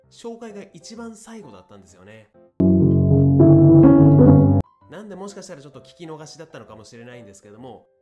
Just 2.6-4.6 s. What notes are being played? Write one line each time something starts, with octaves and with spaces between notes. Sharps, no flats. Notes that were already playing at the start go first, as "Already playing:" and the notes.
Already playing: F#2 E3
F#1
C#3
G1 E4
E3
C#4
G1
B3
G2 C#4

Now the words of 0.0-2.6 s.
紹介が一番最後だったんですよね。